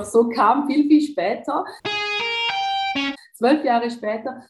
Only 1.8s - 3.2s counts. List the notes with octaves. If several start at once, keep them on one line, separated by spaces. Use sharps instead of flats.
G#4
A#4
G5
C#4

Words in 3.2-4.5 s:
zwölf Jahre später.